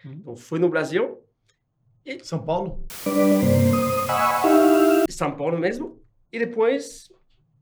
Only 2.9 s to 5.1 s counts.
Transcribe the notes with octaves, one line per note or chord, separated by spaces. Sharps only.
G3 D4 B4 D5
G2 C3 A#3 C5
C5 D#6
D#5 F#5 G#5 B5 C#6 E6
D#4 E4 G4 E5 F5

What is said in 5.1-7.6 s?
São Paulo mesmo. E depois,